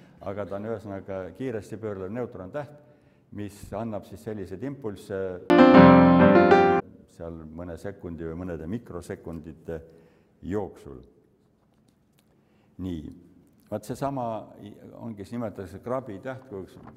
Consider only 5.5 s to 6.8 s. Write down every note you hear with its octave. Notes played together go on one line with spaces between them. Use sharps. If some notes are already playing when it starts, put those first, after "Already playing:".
Already playing: F3 D4 F4
C4
F2 C3 G3 C4
G2 G3 C4
F4
G4